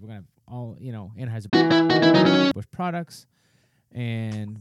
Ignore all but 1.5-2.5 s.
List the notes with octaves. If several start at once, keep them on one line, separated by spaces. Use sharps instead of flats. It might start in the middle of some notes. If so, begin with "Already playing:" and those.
E3 F#4
E4
D#3 F#4
E3 E4
D#3 F#3 D#4
C#4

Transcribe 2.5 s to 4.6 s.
Busch products, and